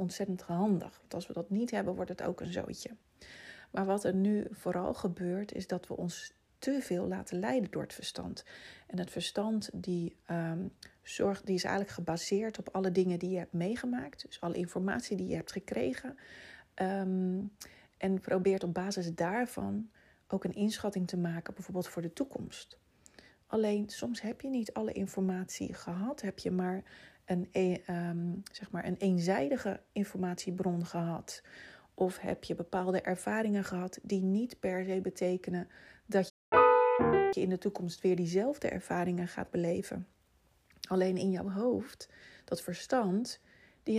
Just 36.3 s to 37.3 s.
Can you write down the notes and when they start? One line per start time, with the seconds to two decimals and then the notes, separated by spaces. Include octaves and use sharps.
36.52 A4 B4 A5 D#6
36.99 D#2 A#3
37.13 G4